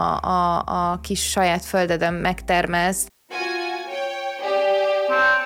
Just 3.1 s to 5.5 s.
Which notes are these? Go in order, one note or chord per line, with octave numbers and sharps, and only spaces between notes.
F4 F#4 G#5
C#5 G5
G4 G#4 D5 G#5
C4 C#5 A5